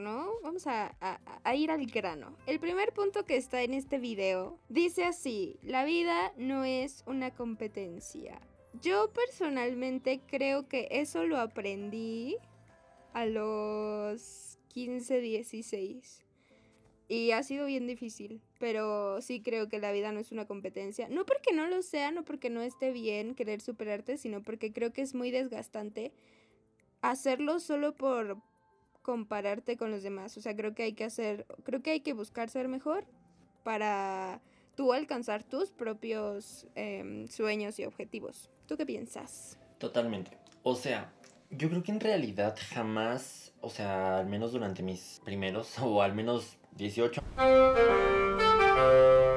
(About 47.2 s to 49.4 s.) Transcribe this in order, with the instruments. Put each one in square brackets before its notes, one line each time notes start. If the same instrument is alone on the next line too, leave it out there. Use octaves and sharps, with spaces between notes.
[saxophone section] C4
A#3
G3
A4
G4
C3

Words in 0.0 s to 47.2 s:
¿no? Vamos a, a- a ir al grano. El primer punto que está en este video dice así, la vida no es una competencia. Yo personalmente creo que eso lo aprendí a los 15, 16. Y ha sido bien difícil, pero sí creo que la vida no es una competencia. No porque no lo sea, no porque no esté bien querer superarte, sino porque creo que es muy desgastante hacerlo solo por compararte con los demás. O sea, creo que hay que hacer, creo que hay que buscar ser mejor para tú alcanzar tus propios em, sueños y objetivos. ¿Tú qué piensas? Totalmente. O sea, yo creo que en realidad jamás, o sea, al menos durante mis primeros, o al menos 18